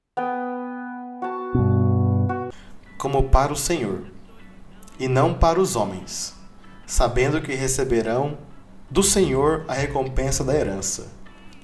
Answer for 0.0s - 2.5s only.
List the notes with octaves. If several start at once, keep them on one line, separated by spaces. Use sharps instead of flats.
B3 G5 D#6
F#4 A5
G2 B2
F#4